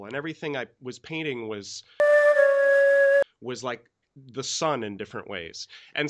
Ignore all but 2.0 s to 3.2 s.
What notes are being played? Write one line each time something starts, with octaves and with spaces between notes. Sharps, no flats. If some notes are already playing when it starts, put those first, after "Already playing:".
Already playing: D5
C#5